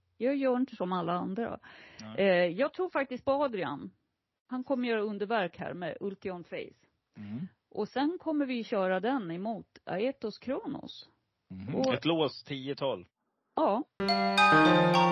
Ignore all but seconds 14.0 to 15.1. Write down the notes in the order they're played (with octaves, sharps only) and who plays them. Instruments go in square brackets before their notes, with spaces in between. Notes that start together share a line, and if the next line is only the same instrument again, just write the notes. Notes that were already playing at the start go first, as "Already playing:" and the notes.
Already playing: [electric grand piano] G3
[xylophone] F5
G#5 D#6 G6
[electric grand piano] D#3
[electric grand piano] F3 [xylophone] C#5
[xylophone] G5 A#5 C#6